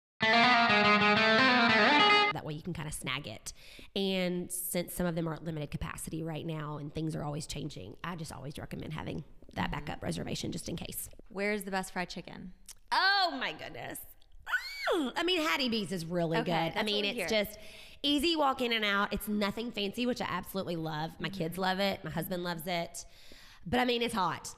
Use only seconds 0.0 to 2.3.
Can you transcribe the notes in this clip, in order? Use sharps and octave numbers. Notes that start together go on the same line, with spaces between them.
A3
A#3
B3
A#3
G#3
G#3
G#3
A3
C4
B3
A#3
A3
G#3
D4
G#4
G#4